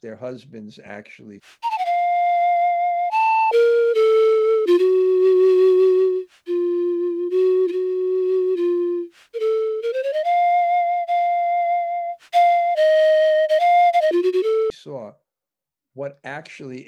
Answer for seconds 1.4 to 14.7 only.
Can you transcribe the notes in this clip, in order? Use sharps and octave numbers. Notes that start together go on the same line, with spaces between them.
A#5
A5
F#5
F5
A5
A#4
A4
F4
F#4
F4
F#4
F4
F#4
F4
A#4
A4
A#4
C5
C#5
D#5
F5
F5
F5
D#5
D#5
F5
F5
D#5
F4
F#4
F#4
A4